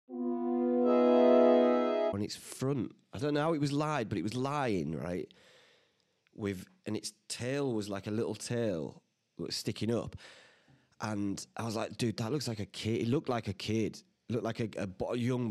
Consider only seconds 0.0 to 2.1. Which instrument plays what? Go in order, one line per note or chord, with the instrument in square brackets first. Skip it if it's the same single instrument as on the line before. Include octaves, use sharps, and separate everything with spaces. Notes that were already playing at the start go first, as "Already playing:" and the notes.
[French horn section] B3 F4
[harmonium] D#4 G#4 E5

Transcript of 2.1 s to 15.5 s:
on its front? I don't know how it was lied, but it was lying, right? With and its tail was like a little tail sticking up, and I was like, dude, that looks like a kid. It looked like a kid looked like a, a, a young